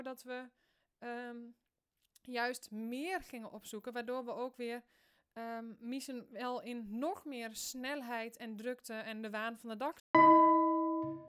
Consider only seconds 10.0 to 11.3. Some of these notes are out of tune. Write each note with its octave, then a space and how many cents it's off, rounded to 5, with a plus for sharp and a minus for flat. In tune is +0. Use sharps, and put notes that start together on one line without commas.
E4 -30 D#5 +0 B5 +20